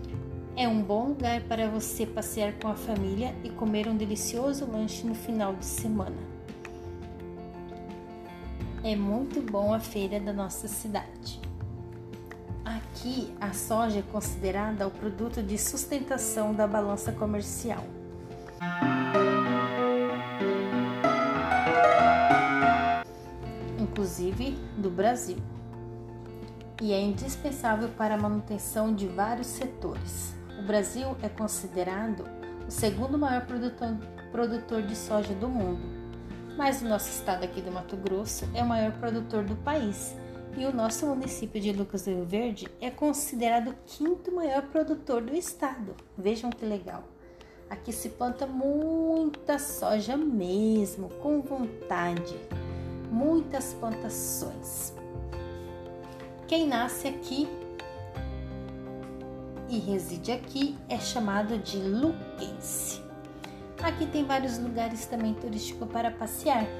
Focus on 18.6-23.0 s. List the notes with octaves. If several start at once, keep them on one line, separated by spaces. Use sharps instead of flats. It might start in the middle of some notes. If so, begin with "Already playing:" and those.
Already playing: F3
C3
G3 D#5
B2
B3
B2
G3
B2
C#3 E5
E2
F#5
E3
F5
D#5
E5
E2 F5
C#3 F#5
E2 F5